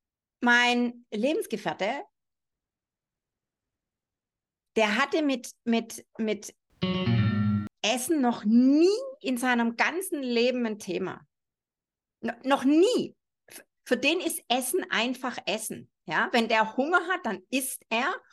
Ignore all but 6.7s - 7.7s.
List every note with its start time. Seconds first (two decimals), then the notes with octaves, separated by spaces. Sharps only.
6.83 F#3
6.95 F#3
7.06 A#2
7.18 G#2